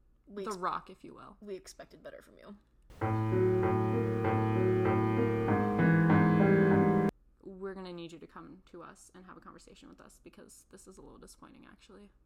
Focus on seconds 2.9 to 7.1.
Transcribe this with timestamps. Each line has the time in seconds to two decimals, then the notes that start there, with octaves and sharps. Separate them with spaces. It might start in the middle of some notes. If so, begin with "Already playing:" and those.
3.01 A2
3.32 F#3
3.63 A2
3.93 A#3
4.24 A2
4.56 F#3
4.85 A2
5.17 A#3
5.48 G#2
5.78 E3
6.10 G#2
6.40 G3
6.71 G#2